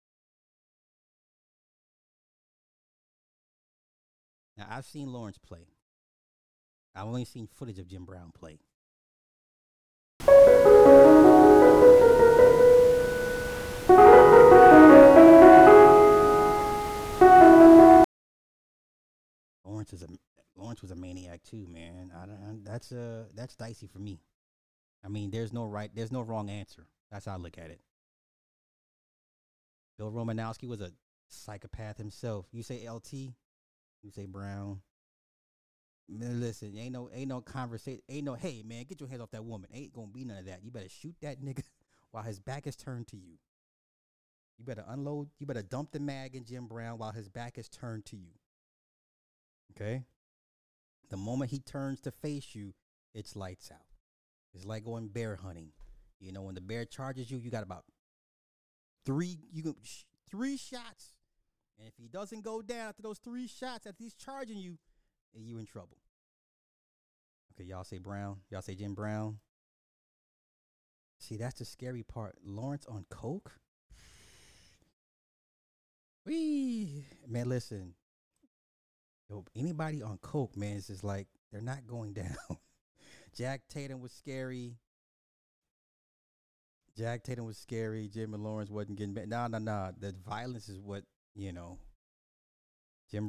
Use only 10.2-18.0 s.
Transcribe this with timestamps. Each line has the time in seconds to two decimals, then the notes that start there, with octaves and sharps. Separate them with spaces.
10.28 C#5
10.47 B4
10.65 G#4
10.85 C#4
11.05 D#4
11.24 F#4
11.43 G#4
11.62 B4
11.82 B4
12.01 A#4
12.19 A#4
12.39 B4
13.89 F#4
13.98 G#4
14.06 A#4
14.13 B4
14.32 A#4
14.51 F#4
14.71 D#4
14.89 C#4
15.16 E4
15.42 F#4
15.67 G#4
17.21 F#4
17.41 E4
17.60 E4
17.78 F#4